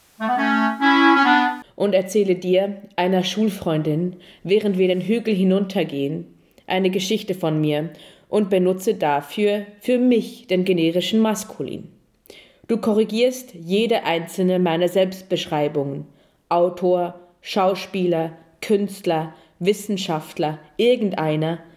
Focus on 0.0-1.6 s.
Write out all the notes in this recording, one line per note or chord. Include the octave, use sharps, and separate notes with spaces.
A3
B3
A3 C#4
C#4 E4
C#4
B3 D4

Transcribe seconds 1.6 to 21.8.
und erzähle dir, einer Schulfreundin, während wir den Hügel hinuntergehen, eine Geschichte von mir und benutze dafür für mich den generischen Maskulin. Du korrigierst jede einzelne meiner Selbstbeschreibungen. Autor, Schauspieler, Künstler, Wissenschaftler, irgendeiner